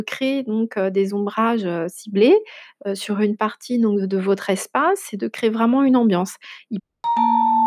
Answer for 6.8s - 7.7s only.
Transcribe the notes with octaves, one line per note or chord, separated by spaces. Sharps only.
A#5
A#3 A5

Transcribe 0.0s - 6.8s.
créer donc des ombrages ciblés sur une partie donc de votre espace et de créer vraiment une ambiance. Ils